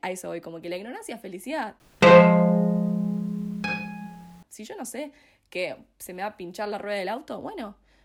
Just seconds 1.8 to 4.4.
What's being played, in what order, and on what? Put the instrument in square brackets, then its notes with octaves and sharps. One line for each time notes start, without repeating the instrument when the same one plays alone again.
[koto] F3 C5 E5 [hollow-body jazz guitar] G#3
[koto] G#5